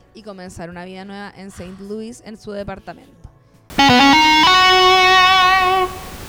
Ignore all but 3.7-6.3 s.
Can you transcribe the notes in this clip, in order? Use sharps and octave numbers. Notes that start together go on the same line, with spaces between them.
C#4
B3
C#4
D#4
E4
F#4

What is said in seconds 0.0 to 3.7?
y comenzar una vida nueva en St. Louis, en su departamento.